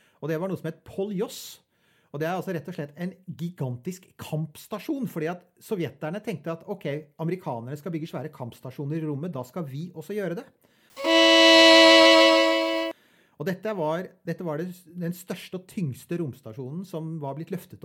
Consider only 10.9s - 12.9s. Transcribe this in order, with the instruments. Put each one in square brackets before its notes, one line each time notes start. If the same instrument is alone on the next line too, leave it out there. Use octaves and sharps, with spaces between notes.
[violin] E4 C#5